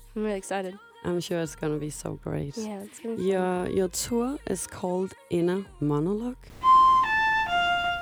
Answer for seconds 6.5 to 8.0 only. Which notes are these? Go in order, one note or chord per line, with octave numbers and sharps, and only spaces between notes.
C6
A5
F5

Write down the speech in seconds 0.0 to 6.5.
I'm really excited. I'm sure it's gonna be so great. Yeah, it's gonna be fun. Your your tour is called Inner Monologue.